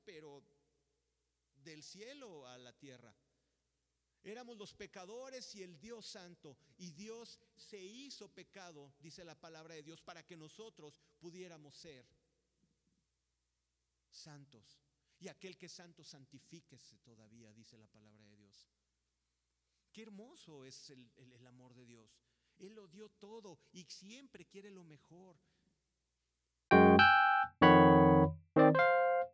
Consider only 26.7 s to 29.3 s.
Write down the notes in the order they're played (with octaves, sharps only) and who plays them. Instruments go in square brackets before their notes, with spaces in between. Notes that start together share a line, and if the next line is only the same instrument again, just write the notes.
[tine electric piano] F#2 G#3 F#4 G5
G5 G#5 E6 F#6 G6
F2 D#3 C#5 F#5 B5
D#3 C4 D5
C5 F5